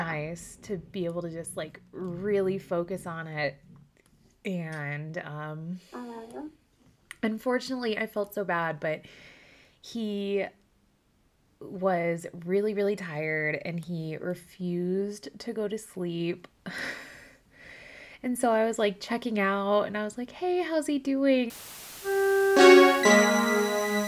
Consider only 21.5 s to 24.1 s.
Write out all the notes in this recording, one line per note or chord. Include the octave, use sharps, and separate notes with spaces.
G4
C#4 F#4 C#5
G#3 A#3 B6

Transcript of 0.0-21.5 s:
nice to be able to just like really focus on it. And um uh. unfortunately I felt so bad, but he was really, really tired and he refused to go to sleep. and so I was like checking out and I was like, hey, how's he doing?